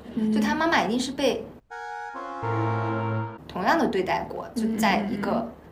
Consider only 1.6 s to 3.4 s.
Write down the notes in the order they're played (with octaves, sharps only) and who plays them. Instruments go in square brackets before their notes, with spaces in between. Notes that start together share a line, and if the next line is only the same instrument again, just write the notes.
[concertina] A#4 F#5 G#5
C4 C#4 F4
[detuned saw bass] A2 [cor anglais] A#4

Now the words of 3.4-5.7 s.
同样的对待过，就在一个